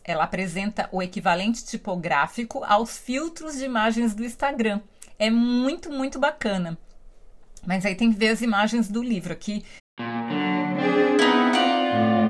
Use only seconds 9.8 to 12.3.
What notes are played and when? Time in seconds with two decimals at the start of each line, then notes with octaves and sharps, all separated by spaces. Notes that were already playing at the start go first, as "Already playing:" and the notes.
9.99 A#2
10.30 D3 F#3
10.78 C4 D4 G#4
11.19 B3 C4 D#4 E4
11.53 F4 D5 F#5
11.92 A2